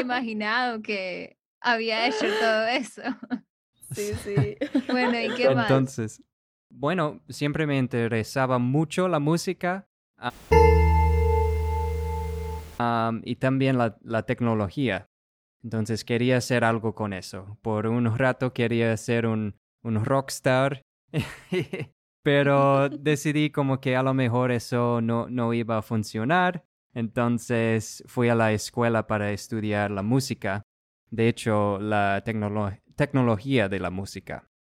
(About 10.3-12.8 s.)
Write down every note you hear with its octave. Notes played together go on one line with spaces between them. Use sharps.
D#2 E3 A4 A#4 A5 C7